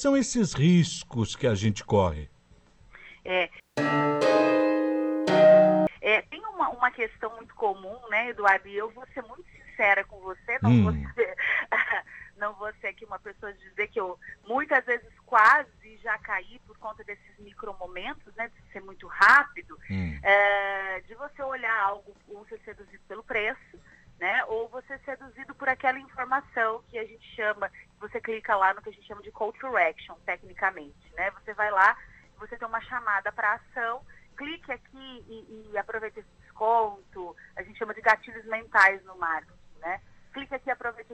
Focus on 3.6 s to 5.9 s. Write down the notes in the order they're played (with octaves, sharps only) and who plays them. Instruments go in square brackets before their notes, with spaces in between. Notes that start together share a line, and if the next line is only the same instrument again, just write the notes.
[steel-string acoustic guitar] D3
D#4 G#4 B4 C5
D#3 F#3 D#4